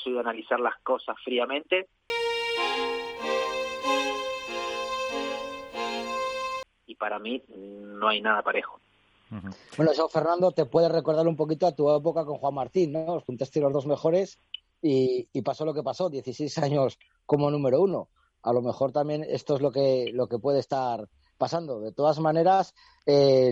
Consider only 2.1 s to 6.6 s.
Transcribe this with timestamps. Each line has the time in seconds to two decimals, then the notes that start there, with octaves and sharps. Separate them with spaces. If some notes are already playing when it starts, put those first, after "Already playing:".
Already playing: A#4
2.55 C4 F4 G#4
3.19 A#3 D#4 G4 C5
3.82 C#4 G#4 C5
4.14 C5
4.46 A#3 F4 G#4
5.10 A#3 C#4 G#4
5.73 A#3 F4 G#4 C5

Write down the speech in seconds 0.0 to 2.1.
soy de analizar las cosas fríamente